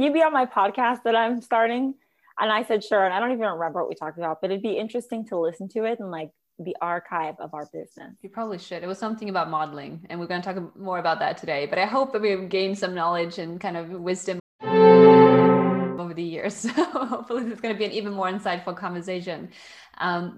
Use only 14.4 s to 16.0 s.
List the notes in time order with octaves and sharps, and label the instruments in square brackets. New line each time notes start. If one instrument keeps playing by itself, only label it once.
[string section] C3 F#3 C4 A4